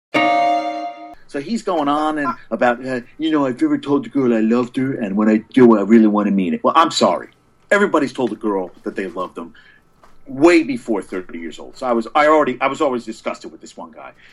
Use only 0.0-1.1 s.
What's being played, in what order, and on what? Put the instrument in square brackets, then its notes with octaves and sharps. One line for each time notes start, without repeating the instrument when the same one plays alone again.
[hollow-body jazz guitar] D#4 C#5 D5 [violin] F5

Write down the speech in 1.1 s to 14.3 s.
So he's going on and about, uh, you know, I've ever told the girl I loved her, and when I do, I really want to mean it. Well, I'm sorry. Everybody's told a girl that they loved them way before 30 years old. So I was I already I was always disgusted with this one guy.